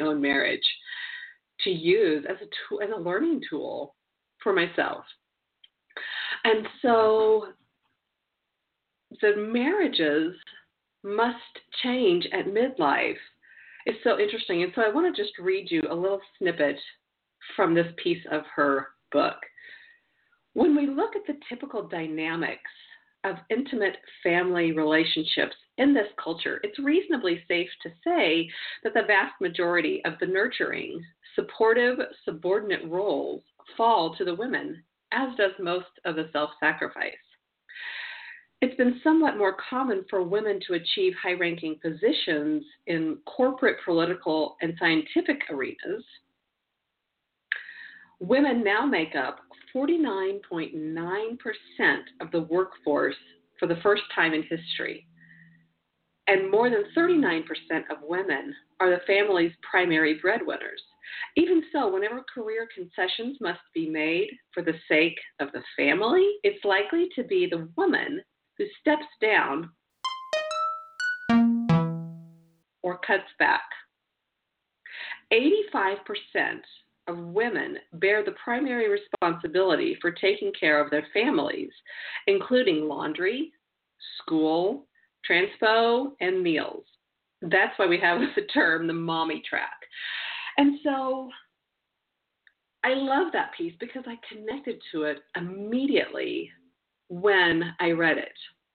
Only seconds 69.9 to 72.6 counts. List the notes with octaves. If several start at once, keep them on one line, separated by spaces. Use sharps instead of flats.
C6
D#5
E6
F#6
A#3
E3